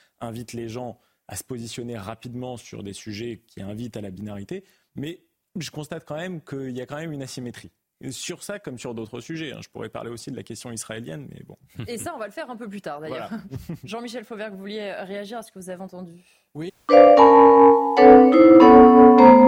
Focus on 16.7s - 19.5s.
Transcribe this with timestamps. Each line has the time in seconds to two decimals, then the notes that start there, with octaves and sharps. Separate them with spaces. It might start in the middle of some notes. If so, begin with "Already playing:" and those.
16.89 D4 B4 C5 D5 F5
17.17 C#4 A#4 G#5 A5 B5
17.97 C4 D4 A4 B4 C#5 F#5
18.32 D#4 E4 C5
18.60 B3 C#4 A4 C#5 F#5 B5
19.18 A3 B3 C5 A#5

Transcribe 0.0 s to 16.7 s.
invite les gens à se positionner rapidement sur des sujets qui invitent à la binarité, mais je constate quand même qu'il y a quand même une asymétrie. Sur ça, comme sur d'autres sujets. Hein. Je pourrais parler aussi de la question israélienne, mais bon. Et ça, on va le faire un peu plus tard, d'ailleurs. Jean-Michel Fauvert, vous vouliez réagir à ce que vous avez entendu? Oui,